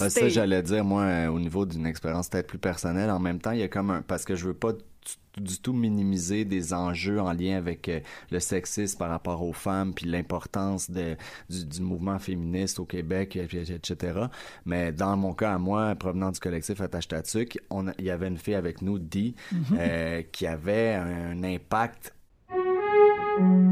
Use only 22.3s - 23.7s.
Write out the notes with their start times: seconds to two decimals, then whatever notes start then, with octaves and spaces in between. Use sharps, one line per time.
22.53 F#4
22.83 G#4
23.37 F#3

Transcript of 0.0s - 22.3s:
Parce que ça, j'allais dire, moi, euh, au niveau d'une expérience peut-être plus personnelle, en même temps, il y a comme un... Parce que je veux pas du- tout minimiser des enjeux en lien avec euh, le sexisme par rapport aux femmes, puis l'importance de, du, du mouvement féministe au Québec, etc. Mais dans mon cas, à moi, provenant du collectif Attache Tatuc, il y avait une fille avec nous, Dee, Mhm. euh, qui avait un impact